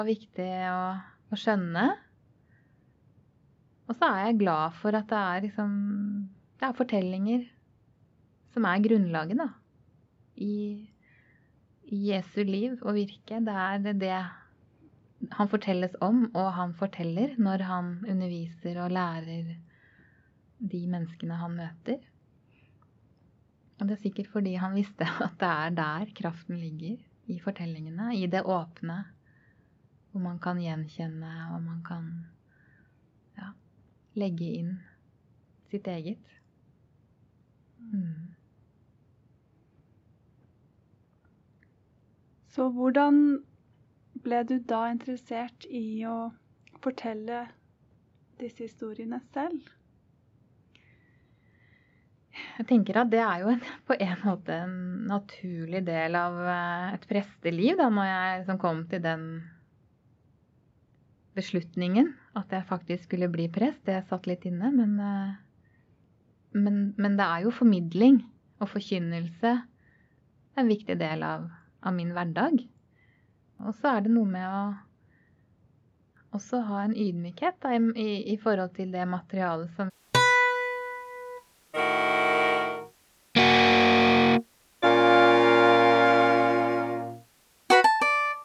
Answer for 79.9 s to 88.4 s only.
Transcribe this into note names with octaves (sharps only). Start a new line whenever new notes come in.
B4
A2 D#3 F#4 A#4
A#3 F#4
A#2 C#4 F4 A#4 D5 F5
F#4 B4 B5
A5
D5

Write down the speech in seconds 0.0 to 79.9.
var viktig å, å, skjønne. Og så er jeg glad for at det er liksom Det er fortellinger som er grunnlaget, da. I, i Jesu liv og virke. Det er det, han fortelles om, og han forteller når han underviser og lærer de menneskene han møter. Og det er sikkert fordi han visste at det er der kraften ligger i fortellingene. I det åpne, hvor man kan gjenkjenne og man kan legge inn sitt eget. Mm. Så hvordan ble du da interessert i å fortelle disse historiene selv? Jeg tenker at det er jo en, på en måte en naturlig del av eh, et presteliv, da, når jeg liksom kom til den beslutningen at jeg faktisk skulle bli prest. Det satt litt inne, men, eh, men, men det er jo formidling og forkynnelse en viktig del av, av min hverdag. Og så er det noe med å også ha en ydmykhet da, i, i, forhold til det materialet som